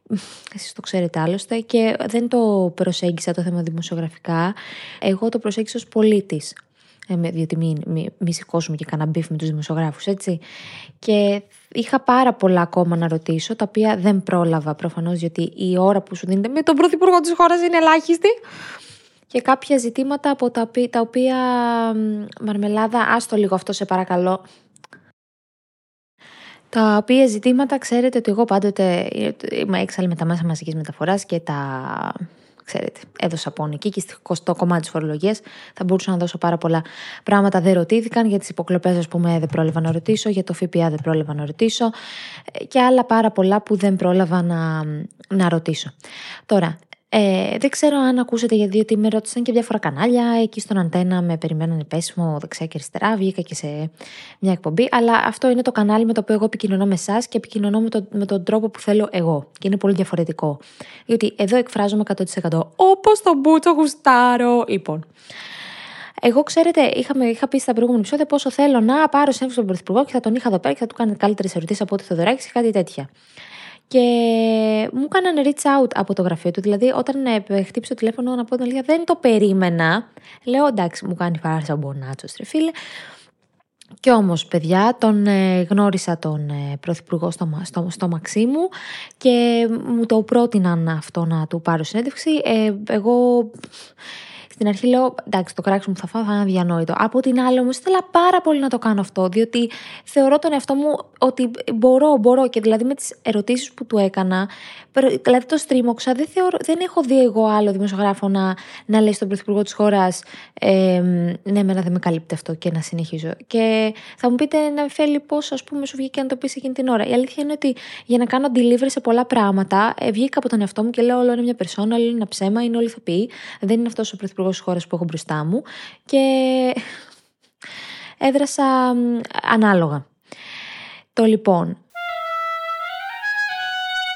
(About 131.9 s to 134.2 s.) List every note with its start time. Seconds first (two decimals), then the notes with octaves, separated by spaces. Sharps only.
131.95 F5
132.08 E5
132.23 E5
132.79 F5
132.89 F#5
133.00 G5
133.10 A#5
133.21 G#5
133.35 G#5
133.49 F#5